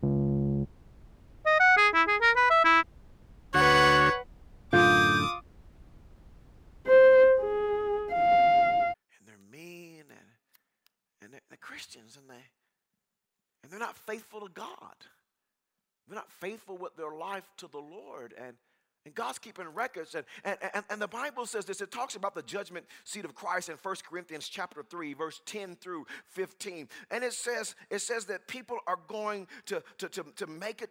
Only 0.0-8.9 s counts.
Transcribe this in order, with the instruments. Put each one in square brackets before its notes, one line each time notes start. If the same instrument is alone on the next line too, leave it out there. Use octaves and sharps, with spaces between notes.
[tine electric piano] C#2
[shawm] D#5
F#5
G#4
E4
G#4
A#4
B4
E5
E4
[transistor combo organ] D2 F#4 [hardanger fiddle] B4 F#5 [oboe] C#5
[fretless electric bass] F#2 A2 D3 [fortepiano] F4 [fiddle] D6 D#6 [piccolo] G6
[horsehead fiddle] C5
G#4
F5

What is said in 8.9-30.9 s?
and they're mean and, and they're, they're Christians and they and they're not faithful to God. They're not faithful with their life to the Lord. And and God's keeping records. And, and, and, and, the Bible says this. It talks about the judgment seat of Christ in 1 Corinthians chapter 3, verse 10 through 15. And it says, it says that people are going to, to, to, to make it